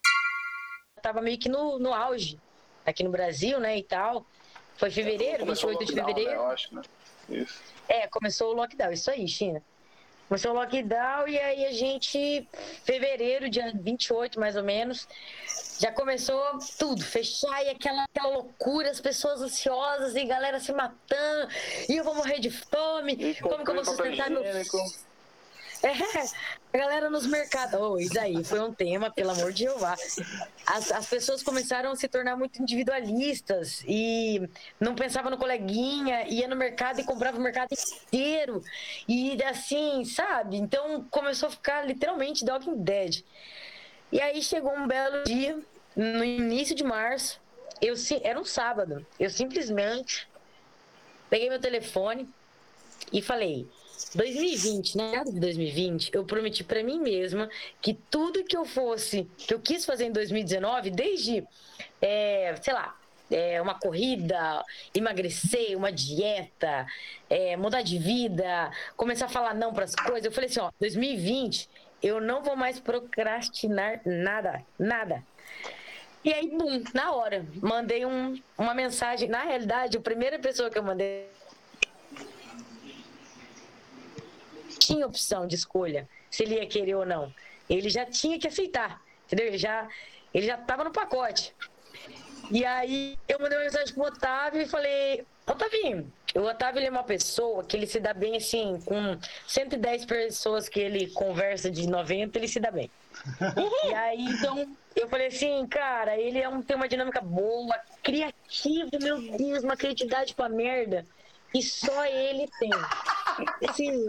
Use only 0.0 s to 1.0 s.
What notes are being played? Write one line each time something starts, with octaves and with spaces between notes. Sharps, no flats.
C#6 F6 B6 C7 D7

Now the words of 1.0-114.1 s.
tava meio que no, no auge aqui no Brasil, né? E tal. Foi fevereiro, 28 de fevereiro. Né, eu acho, né? Isso. É, começou o lockdown, isso aí, China. Começou o lockdown e aí a gente, fevereiro, dia 28 mais ou menos, já começou tudo, fechar e aquela, aquela loucura, as pessoas ansiosas e galera se matando, e eu vou morrer de fome, E como que eu vou sustentar meu é, a galera nos mercados. Oh, isso aí foi um tema, pelo amor de Jeová. As, as pessoas começaram a se tornar muito individualistas e não pensava no coleguinha, ia no mercado e comprava o mercado inteiro. E assim, sabe? Então começou a ficar literalmente Walking Dead. E aí chegou um belo dia, no início de março, eu era um sábado, eu simplesmente peguei meu telefone e falei: 2020, né? De 2020, eu prometi para mim mesma que tudo que eu fosse, que eu quis fazer em 2019, desde, é, sei lá, é, uma corrida, emagrecer, uma dieta, é, mudar de vida, começar a falar não para as coisas. Eu falei assim: ó, 2020, eu não vou mais procrastinar nada, nada. E aí, bum, na hora, mandei um, uma mensagem. Na realidade, a primeira pessoa que eu mandei tinha opção de escolha se ele ia querer ou não. Ele já tinha que aceitar, entendeu? Ele já ele já estava no pacote. E aí eu mandei uma mensagem pro Otávio e falei: Otavinho, o Otávio ele é uma pessoa que ele se dá bem assim, com 110 pessoas que ele conversa de 90, ele se dá bem. e aí, então, eu falei assim, cara, ele é um, tem uma dinâmica boa, criativo, meu Deus, uma criatividade pra merda. E só ele tem. Assim,